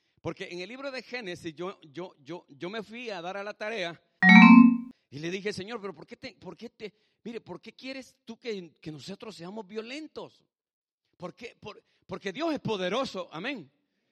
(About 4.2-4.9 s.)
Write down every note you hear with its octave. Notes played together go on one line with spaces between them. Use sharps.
F#3
A3
A#3
C4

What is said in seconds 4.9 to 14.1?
y le dije, Señor, pero ¿por qué te, por qué te, mire, ¿por qué quieres tú que, nosotros seamos violentos? Porque Dios es poderoso, amén.